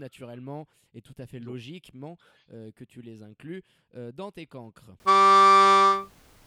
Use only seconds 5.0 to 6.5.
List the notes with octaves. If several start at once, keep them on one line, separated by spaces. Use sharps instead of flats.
G3 D6